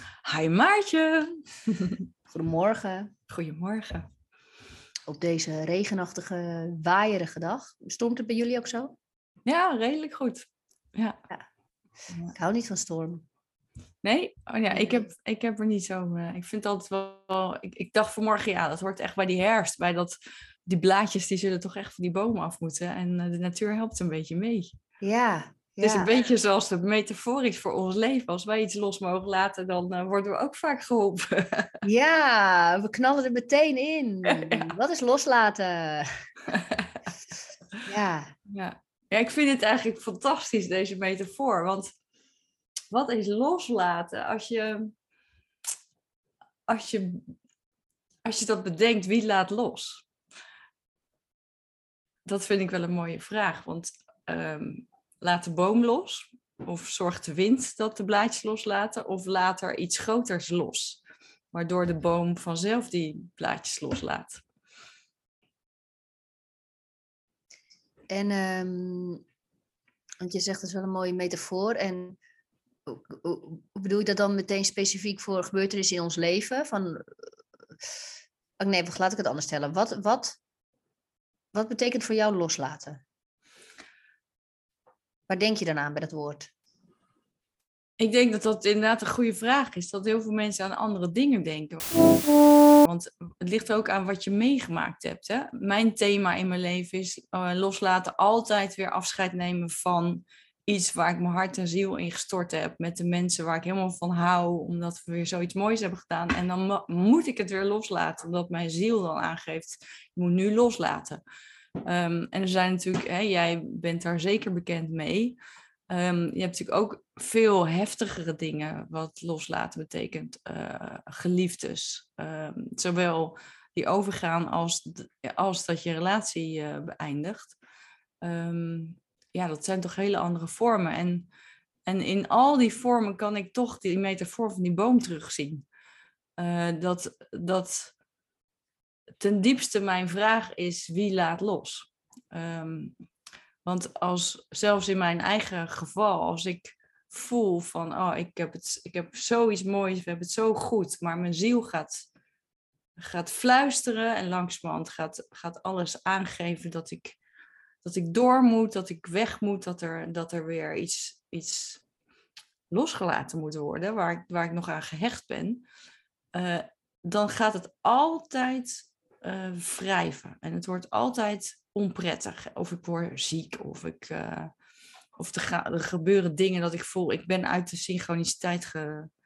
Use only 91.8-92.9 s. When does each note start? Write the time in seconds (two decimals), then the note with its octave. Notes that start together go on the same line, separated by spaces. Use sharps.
91.93 G2 D3 F3 G#3 C4 E4
92.25 D4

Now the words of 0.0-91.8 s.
Hi Maartje. Goedemorgen. Goedemorgen. Op deze regenachtige, waaierige dag. Stormt het bij jullie ook zo? Ja, redelijk goed. Ja. ja. Ik hou niet van storm. Nee? Oh ja, ik heb, ik heb er niet zo... Uh, ik vind altijd wel... Ik, ik dacht vanmorgen, ja, dat hoort echt bij die herfst. Bij dat... Die blaadjes, die zullen toch echt van die bomen af moeten. En uh, de natuur helpt een beetje mee. Ja, het is een beetje zoals het metaforisch voor ons leven. Als wij iets los mogen laten, dan uh, worden we ook vaak geholpen. Ja, we knallen er meteen in. Ja. Wat is loslaten? ja. ja. Ja, ik vind het eigenlijk fantastisch, deze metafoor. Want wat is loslaten? Als je, als je, als je dat bedenkt, wie laat los? Dat vind ik wel een mooie vraag. Want um, laat de boom los? Of zorgt de wind dat de blaadjes loslaten? Of laat er iets groters los? Waardoor de boom vanzelf die blaadjes loslaat. En um, want je zegt dat is wel een mooie metafoor. En bedoel je dat dan meteen specifiek voor gebeurtenissen in ons leven? Van, oh nee, laat ik het anders stellen. Wat, wat, wat betekent voor jou loslaten? Waar denk je dan aan bij dat woord? Ik denk dat dat inderdaad een goede vraag is. Dat heel veel mensen aan andere dingen denken.